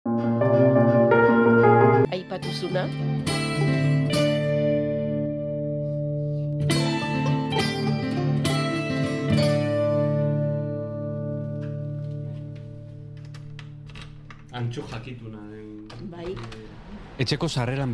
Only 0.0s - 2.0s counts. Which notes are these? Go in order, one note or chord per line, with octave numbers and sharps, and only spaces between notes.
A#2
A#2
C3 D5
C3
A#2 D5
A#2
A#2 A#4
A#2
A#2 A#4
A#2 G#4
C3 G#4